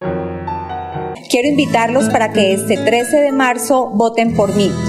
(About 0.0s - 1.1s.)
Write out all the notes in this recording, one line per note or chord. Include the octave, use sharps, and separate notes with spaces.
F2 D#3 F#3 C#5
A5
F#5
D#3 F#3 F#5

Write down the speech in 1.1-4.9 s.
Quiero invitarlos para que este 13 de marzo voten por mí.